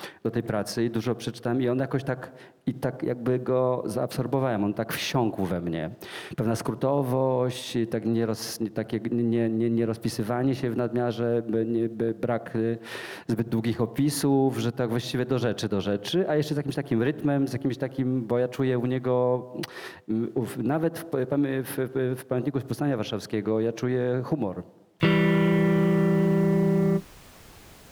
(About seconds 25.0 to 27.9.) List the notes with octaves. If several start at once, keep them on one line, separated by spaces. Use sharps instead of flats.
E3 G3